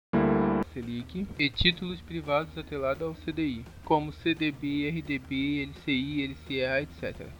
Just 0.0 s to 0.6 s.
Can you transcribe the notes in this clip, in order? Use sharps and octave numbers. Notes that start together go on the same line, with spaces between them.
D2 D3 G3 A#3 E4